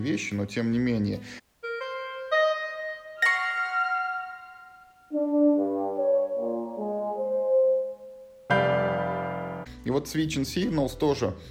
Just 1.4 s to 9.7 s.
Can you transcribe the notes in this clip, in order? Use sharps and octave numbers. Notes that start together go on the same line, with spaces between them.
A#4
C5
D#5
F#5 C6 C#6 F6 A#6
D4
G2
C#5
A#2
G#3
C5
F1 G3 D5 F5 B5 G6